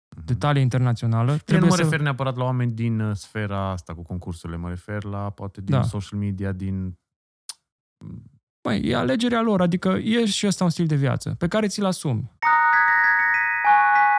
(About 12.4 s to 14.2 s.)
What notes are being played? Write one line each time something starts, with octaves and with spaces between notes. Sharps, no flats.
A#5 D#6 F#6 A#6 C#7
G#6 B6
A#6
G#6 B6
A#6 C#7
B6 D#7
G#5 C#6 F#6
B6 D#7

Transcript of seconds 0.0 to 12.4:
de talie internațională, Eu nu trebuie mă să... refer neapărat la oameni din uh, sfera asta cu concursurile, mă refer la poate din Da. social media, din... Măi, e alegerea lor, adică e și ăsta un stil de viață pe care ți-l asumi.